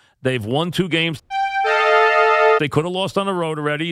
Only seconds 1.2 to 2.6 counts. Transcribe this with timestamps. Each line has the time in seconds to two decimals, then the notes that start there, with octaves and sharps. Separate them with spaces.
1.30 G5
1.64 A4 D#5 F5 A5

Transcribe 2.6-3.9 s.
They could have lost on the road already.